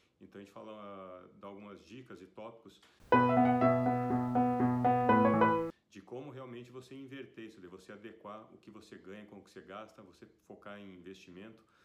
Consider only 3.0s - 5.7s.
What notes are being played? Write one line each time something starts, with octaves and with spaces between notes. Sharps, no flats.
B2 B4
E5
B3
F#5
B2 E5
B3
B2
B3
B2
B3
A2 B4
C#5
E3
B4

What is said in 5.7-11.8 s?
de como realmente você inverter isso, de você adequar o que você ganha com o que você gasta, você focar em investimento